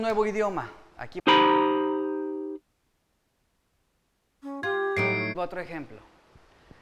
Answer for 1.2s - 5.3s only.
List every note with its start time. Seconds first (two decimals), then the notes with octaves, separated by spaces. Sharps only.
1.27 D#4 G4 C5 A#5 B5
4.43 C#4
4.63 F4 G4 G#6
4.97 A2 F#3 D#4 C7 D7